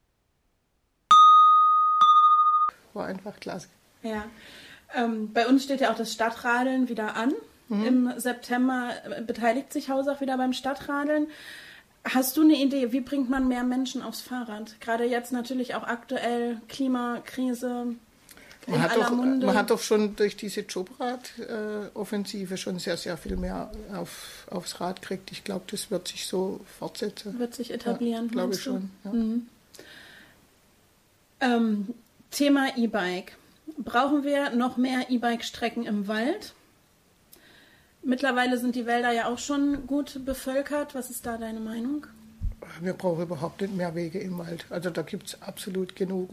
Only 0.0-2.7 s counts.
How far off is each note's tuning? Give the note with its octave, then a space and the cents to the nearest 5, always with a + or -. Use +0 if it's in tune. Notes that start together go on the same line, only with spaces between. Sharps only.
D#6 +0
D#6 -20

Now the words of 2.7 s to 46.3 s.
war einfach klasse. Ja. Ähm, bei uns steht ja auch das Stadtradeln wieder an. Mhm. Im September beteiligt sich Hausach wieder beim Stadtradeln. Hast du eine Idee, wie bringt man mehr Menschen aufs Fahrrad? Gerade jetzt natürlich auch aktuell Klimakrise. Man hat, doch, man hat doch schon durch diese Jobrad-Offensive schon sehr, sehr viel mehr auf, aufs Rad gekriegt. Ich glaube, das wird sich so fortsetzen. Wird sich etablieren, ja, glaube ich schon. Ja. Mhm. Ähm, Thema E-Bike. Brauchen wir noch mehr E-Bike-Strecken im Wald? Mittlerweile sind die Wälder ja auch schon gut bevölkert. Was ist da deine Meinung? Wir brauchen überhaupt nicht mehr Wege im Wald. Also da gibt es absolut genug.